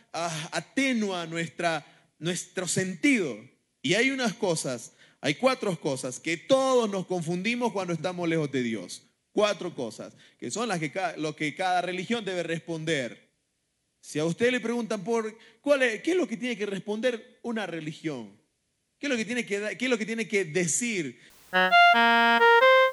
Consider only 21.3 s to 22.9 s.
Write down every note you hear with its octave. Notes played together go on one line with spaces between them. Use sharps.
F#3
F5
A#3
A#4
C5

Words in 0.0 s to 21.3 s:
atenúa nuestra, nuestro sentido. Y hay unas cosas, hay cuatro cosas que todos nos confundimos cuando estamos lejos de Dios. Cuatro cosas, que son las que lo que cada religión debe responder. Si a usted le preguntan por cuál es, qué es lo que tiene que responder una religión, ¿Qué es, lo que tiene que, ¿Qué es lo que tiene que decir?